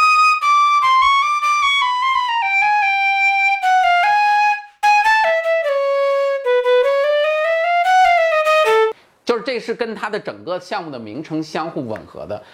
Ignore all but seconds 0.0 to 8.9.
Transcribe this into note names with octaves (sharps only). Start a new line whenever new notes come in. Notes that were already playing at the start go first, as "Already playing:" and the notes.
Already playing: D#6
D6
C6
C#6
D6
D6
C#6
B5
C6
B5
A#5
G5
G#5
G5
F#5
F5
G#5
G#5
A5
E5
E5
D5
C#5
B4
B4
C#5
D5
D#5
E5
F5
F#5
F5
E5
D#5
D#5
A4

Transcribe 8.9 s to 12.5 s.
就是这是跟它的整个项目的名称相互吻合的。